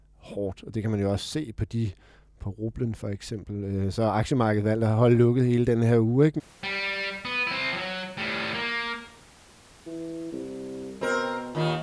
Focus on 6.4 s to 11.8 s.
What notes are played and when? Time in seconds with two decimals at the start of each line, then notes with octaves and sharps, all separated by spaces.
6.63 G3
7.25 B3
7.47 C4 E4
7.73 F3 F#3
8.18 A2 G3
8.54 A#3
9.86 E3
10.32 C2
11.01 B2 C4 A#4
11.55 D#2 A#2 D#3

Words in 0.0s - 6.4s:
hårdt. Og det kan man jo også se på de på rublen for eksempel. Øh, så aktiemarkedet valgte at holde lukket hele den her uge, ikke?